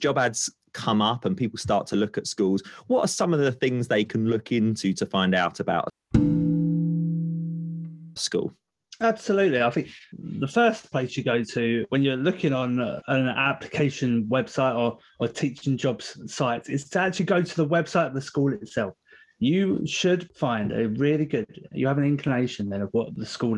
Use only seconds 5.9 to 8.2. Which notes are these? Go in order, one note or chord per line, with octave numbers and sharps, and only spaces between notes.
E3 D4